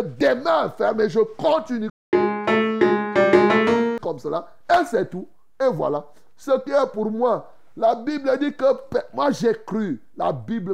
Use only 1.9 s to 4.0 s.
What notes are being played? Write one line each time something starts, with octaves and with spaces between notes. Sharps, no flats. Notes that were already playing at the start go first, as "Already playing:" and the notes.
G#3
A3
G#3
G3
G#3
A3
A#3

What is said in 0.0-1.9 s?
démarre faire, mais je continue